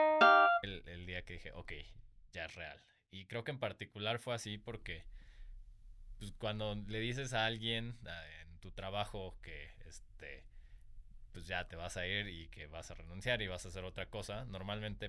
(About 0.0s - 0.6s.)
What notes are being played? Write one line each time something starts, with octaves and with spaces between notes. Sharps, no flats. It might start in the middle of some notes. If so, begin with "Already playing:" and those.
Already playing: D#4
G4 F5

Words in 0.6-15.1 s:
el, día que dije, ok, ya es real. Y creo que en particular fue así porque pues, cuando le dices a alguien ah, en tu trabajo que este pues ya te vas a ir y que vas a renunciar y vas a hacer otra cosa, normalmente